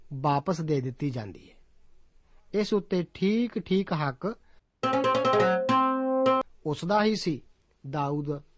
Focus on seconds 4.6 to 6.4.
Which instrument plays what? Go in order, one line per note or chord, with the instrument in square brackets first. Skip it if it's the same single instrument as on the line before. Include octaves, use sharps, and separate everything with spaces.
[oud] C4
C#4
C4
C#4
C4
G#3
F#3
C4
C4